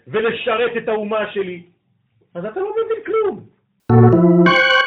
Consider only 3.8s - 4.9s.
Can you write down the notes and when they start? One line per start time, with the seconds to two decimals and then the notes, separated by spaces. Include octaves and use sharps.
3.89 A#2 F#4 A4
4.13 F3 E4
4.46 C5 G5 C#6 F#6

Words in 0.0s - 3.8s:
ולשרת את האומה שלי, אז אתה לא מבין כלום.